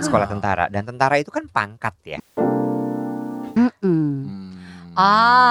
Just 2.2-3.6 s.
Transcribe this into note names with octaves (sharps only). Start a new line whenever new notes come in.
C3 G3 A#3 D4 F4 A4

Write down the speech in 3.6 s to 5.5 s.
Mm-mm. Hmm. Ah.